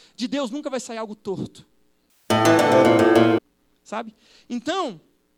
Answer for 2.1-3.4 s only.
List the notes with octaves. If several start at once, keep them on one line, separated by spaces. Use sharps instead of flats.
A2
E3
D3
C3
A#2
A2
A#2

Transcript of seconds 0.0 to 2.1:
De Deus nunca vai sair algo torto.